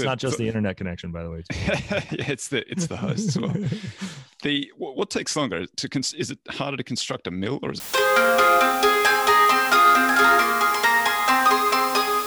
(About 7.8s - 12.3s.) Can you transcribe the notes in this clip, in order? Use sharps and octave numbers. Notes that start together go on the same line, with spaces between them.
F4 G#4 C5
A#3
F4 G#4
C4
G#4
C4 G#5
G#4 A#5
C4 C6
F4 G#4 D#6
C4
G#5
F4 G#4
A#5
A#3 C6
G#4
C6
A#3 A#5
G#4 C6
C4 C6
D#6
G#4 C6
C4 C6
G#4 D#6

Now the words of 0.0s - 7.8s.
It's not just the internet connection, by the way. yeah, it's the it's the host as well. the what, what, takes longer to is it harder to construct a mill or is